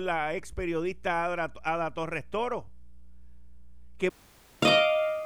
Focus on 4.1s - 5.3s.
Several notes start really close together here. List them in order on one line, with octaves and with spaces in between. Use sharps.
F5 D#5 D6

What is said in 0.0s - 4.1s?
la ex periodista Ada, Ada Torres Toro. Que